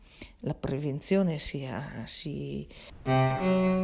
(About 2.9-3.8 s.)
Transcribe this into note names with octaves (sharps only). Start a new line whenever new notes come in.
C3
F#3